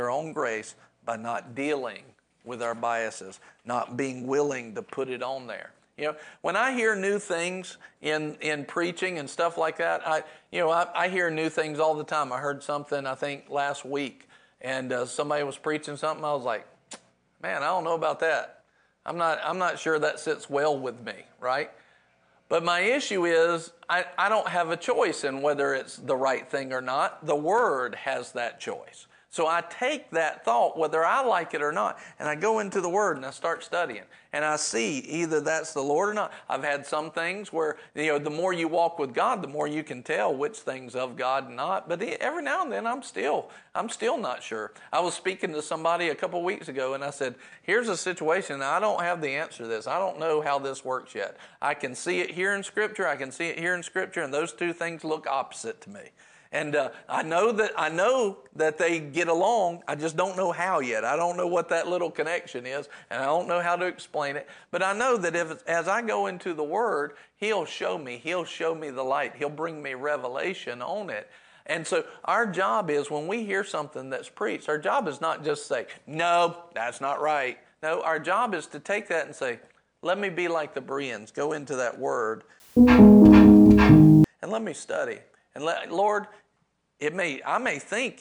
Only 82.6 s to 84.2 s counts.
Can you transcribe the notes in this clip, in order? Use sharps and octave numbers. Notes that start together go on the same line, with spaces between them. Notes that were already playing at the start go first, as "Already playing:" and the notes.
B3
G#3
D#4
G#3
G#3
D#3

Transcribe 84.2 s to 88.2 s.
and let me study." And let, Lord, it may, I may think